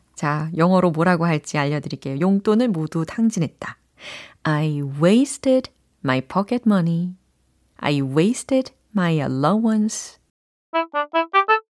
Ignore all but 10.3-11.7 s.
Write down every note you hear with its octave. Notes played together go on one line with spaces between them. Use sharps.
E4
D4
E4
G4
A4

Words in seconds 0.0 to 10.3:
자, 영어로 뭐라고 할지 알려드릴게요. 용돈을 모두 탕진했다. I wasted my pocket money. I wasted my allowance.